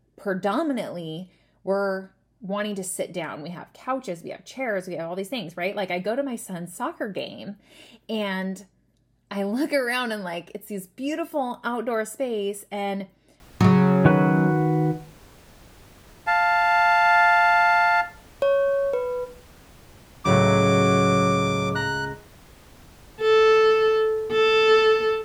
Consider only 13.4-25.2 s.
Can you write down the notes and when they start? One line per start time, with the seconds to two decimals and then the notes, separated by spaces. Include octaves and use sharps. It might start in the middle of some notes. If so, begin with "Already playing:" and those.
13.61 C#3 F#3
14.05 D#3 F#4 B4
16.27 F5 A5
18.42 C#5
18.93 B4
20.25 C#2 A2 F#3 D6
21.75 A#5 F#6
23.21 A4
24.32 A4